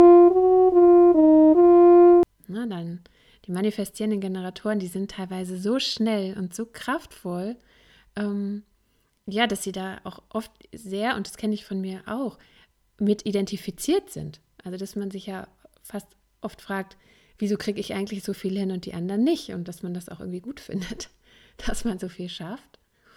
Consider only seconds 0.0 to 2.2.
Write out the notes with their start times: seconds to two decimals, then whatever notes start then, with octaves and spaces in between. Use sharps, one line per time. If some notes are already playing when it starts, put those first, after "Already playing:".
Already playing: F4
0.30 F#4
0.72 F4
1.14 D#4
1.55 F4